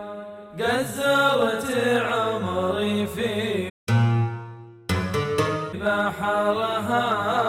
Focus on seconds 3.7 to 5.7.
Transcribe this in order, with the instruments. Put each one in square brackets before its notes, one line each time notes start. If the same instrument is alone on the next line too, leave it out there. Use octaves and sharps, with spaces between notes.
[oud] A#2
F#2
D3
D#3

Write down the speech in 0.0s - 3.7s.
قزرت عمري في